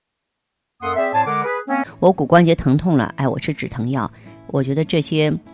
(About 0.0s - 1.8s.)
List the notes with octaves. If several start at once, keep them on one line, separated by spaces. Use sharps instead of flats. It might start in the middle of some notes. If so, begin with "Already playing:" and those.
F#2 A#3 A4 F#5 C6 D#6
C4 G#4 D5 E5
A2 C4 D5 G#5 A5
D3 G#3 A#4 F#5 D6
G#4 B4
A#3 C4 C#4